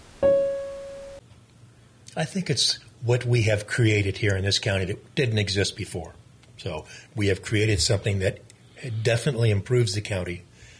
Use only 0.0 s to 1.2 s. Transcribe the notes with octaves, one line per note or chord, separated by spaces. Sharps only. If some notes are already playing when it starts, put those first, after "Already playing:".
C#5